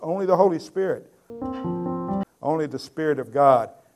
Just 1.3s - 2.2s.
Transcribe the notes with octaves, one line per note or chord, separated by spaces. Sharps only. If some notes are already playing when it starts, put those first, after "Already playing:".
Already playing: A#3
C4
F3
C4
G3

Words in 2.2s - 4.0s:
only the Spirit of God